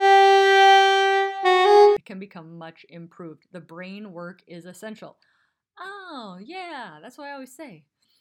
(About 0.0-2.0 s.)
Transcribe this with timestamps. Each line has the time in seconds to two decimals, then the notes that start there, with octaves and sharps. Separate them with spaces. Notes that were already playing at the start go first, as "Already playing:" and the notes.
Already playing: G4
1.44 F#4
1.66 G#4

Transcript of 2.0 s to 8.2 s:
can become much improved. The brain work is essential. Oh, yeah, that's what I always say.